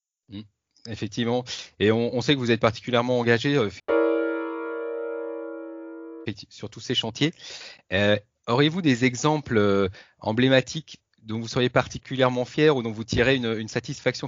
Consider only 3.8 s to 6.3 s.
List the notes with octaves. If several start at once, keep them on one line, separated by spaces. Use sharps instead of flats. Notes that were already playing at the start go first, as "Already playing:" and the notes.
E4 G#4 A#4 C#5 D5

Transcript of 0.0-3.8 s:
Mmh. Effectivement. Et on, sait que vous êtes particulièrement engagé